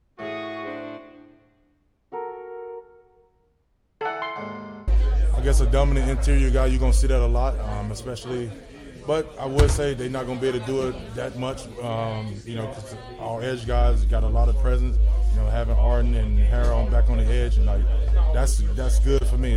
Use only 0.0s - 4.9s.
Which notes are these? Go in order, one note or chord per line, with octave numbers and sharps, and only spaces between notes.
A2 F#4 G#4 C#6 D#6
D4 C5
F#4 A4 A#4
D3 E3 A4 F#5
C6
D#2 G#2 D3